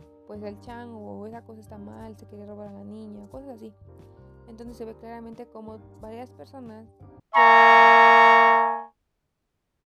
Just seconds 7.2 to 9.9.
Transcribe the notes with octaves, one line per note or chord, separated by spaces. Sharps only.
A#3 E5 G#5 A#5 C#6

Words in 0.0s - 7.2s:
pues el chango o esa cosa está mal, se quiere robar a la niña, cosas así. Entonces se ve claramente como varias personas